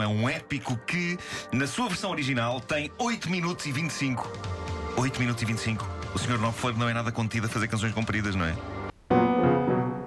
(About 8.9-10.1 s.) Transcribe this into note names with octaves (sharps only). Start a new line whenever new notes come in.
A#2 F#3 B3
C#3 F3
B2 F#3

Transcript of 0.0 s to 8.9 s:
É um épico que, na sua versão original, tem 8 minutos e 25. 8 minutos e 25. O Sr. Knopfler não é nada contido a fazer canções compridas, não é?